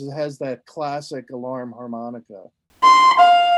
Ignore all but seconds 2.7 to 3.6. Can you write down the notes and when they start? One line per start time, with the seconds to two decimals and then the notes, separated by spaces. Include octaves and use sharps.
2.84 C6
3.19 F5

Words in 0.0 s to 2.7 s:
is it has that classic alarm harmonica.